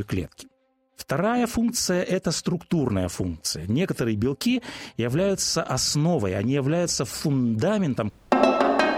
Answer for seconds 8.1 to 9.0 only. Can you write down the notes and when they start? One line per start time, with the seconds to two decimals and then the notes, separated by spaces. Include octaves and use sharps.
8.32 C4
8.43 E5
8.60 C#3
8.79 D#4